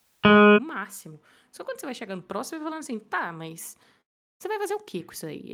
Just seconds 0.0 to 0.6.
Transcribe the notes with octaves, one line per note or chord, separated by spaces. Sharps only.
G#3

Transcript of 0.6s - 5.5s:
máximo. Só quando você vai chegando próximo, vai falando assim, tá, mas você vai fazer o que com isso aí?